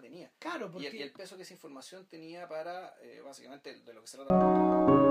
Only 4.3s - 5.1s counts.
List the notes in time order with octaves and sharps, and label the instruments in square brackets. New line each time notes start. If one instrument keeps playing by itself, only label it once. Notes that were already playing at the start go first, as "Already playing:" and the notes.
Already playing: [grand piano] F#3 [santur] C#4 G#4 D#5
[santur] D#4
D#4
D#4
[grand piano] C#3 [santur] C#5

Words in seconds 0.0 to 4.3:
tenía. Claro, porque... y, el, peso que esa información tenía para, eh, básicamente, de lo que se trata